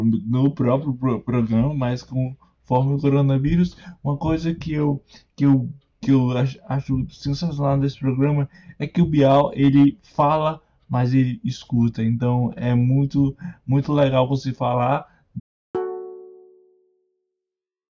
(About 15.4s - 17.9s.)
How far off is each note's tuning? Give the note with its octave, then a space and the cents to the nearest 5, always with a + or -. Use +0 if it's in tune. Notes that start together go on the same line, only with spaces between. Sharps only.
F#4 +0 A4 +15